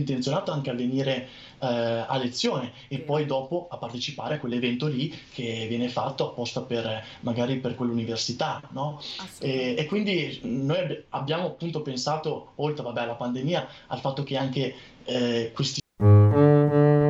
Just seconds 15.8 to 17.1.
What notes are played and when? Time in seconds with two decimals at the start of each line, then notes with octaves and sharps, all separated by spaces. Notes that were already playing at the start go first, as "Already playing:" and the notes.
16.01 G#2
16.35 D3
16.71 D3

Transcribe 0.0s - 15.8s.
intenzionato anche a venire eh, a lezione e poi dopo a partecipare a quell'evento lì che viene fatto apposta per magari per quell'università, no? E, e, quindi noi abbiamo appunto pensato, oltre vabbè, alla pandemia, al fatto che anche eh, questi